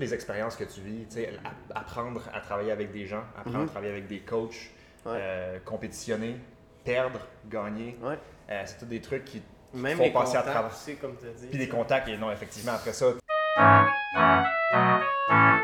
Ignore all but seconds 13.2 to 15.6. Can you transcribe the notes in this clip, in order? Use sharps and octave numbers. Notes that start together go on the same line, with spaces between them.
D#5
G#2 E3 A3 C#4 C#5
G#5
F#2 E3 A3 C#4 F#5
E5
B2 F#3 A3 D#5
C#5
A2 E3 A3 C#4 A4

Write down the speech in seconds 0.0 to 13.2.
les expériences que tu vis, apprendre à travailler avec des gens, apprendre Mhm. à travailler avec des coachs, Ouais. euh, compétitionner, perdre, gagner, Ouais. euh, c'est tous des trucs qui Même font les passer à travers. comme tu dit. Puis des contacts, et non, effectivement, après ça, tu